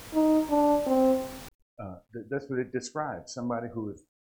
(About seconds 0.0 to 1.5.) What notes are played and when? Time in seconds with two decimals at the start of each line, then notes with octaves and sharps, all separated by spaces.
0.13 D#4
0.50 D4
0.87 C4